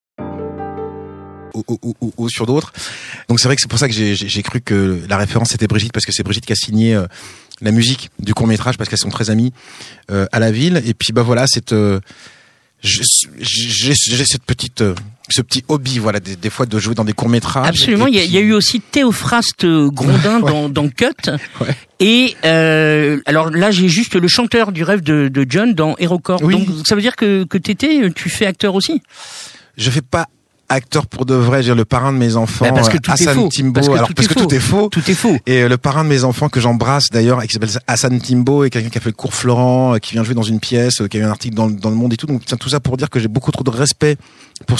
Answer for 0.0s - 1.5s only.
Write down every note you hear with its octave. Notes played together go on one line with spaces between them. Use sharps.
F2 D3 G3 A#3 A#4
A4
G4
A4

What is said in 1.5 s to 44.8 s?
ou- ou- ou- sur d'autres. Donc c'est vrai que c'est pour ça que j'ai- cru que la référence était Brigitte parce que c'est Brigitte qui a signé euh, la musique du court métrage parce qu'elles sont très amies euh, à la ville. Et puis bah voilà, cette euh, j'ai cette petite ce petit hobby voilà des, des fois de jouer dans des courts métrages. Absolument. Il y, a- il y a eu aussi Théophraste Grondin Ouais. dans, dans Cut. Ouais. Et euh, alors là, j'ai juste le chanteur du rêve de, de John dans HeroCorp. Oui. Donc ça veut dire que que Tété, tu fais acteur aussi? Je fais pas acteur pour de vrai, j'ai le parrain de mes enfants, Bah, parce que euh, tout est Hassan. Timbo. Parce que alors tout parce est que faux. tout est faux. Tout est faux. Et euh, le parrain de mes enfants que j'embrasse d'ailleurs, et qui s'appelle Hassan Timbo, et quelqu'un qui a fait le cours Florent, euh, qui vient jouer dans une pièce, qui a eu un article dans, le- dans le Monde et tout. Donc tiens, tout ça pour dire que j'ai beaucoup trop de respect pour